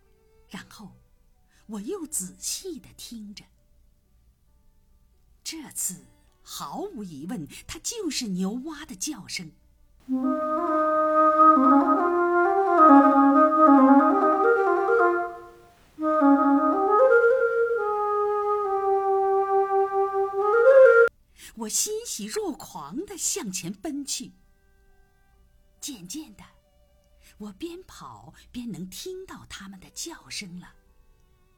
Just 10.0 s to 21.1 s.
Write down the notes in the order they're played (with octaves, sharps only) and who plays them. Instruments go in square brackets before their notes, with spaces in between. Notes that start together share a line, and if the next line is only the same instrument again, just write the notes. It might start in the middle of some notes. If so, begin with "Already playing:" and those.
[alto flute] C4
D#4
F4
D#4
C4
D#4
C#4
F4
D#4
G4
F4
G4
G4
F4
D#4
C#4
D#4
C#4
D#4
D#4
C#4
C4
C#4
D#4
G4
D#4
G4
A#4
G4
F4
G4
A#4
F4
D#4
C#4
D#4
C#4
D#4
G4
G#4
C5
A#4
A#4
C5
A#4
A#4
G#4
G4
G4
G#4
A#4
C5
C#5
C5
A#4